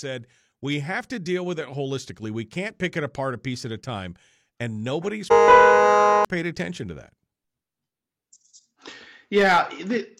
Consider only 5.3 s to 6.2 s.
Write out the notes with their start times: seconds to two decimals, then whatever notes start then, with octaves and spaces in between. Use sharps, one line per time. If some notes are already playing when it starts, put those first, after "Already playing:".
Already playing: G#3 A#4
5.48 B4